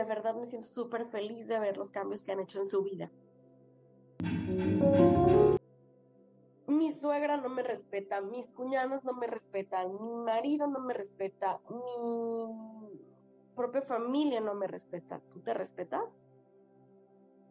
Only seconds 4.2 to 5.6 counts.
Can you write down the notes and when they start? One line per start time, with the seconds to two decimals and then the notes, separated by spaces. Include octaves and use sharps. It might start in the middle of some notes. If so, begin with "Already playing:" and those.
Already playing: F2 G#2 D#4
4.30 F2
4.47 F#3
4.64 G#2
4.81 F2 C#4
4.98 F2 F4
5.15 C#2 F4
5.24 F#4
5.33 G#4
5.41 A#4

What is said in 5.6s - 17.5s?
Mi suegra no me respeta, mis cuñadas no me respetan, mi marido no me respeta, mi propia familia no me respeta. ¿Tú te respetas?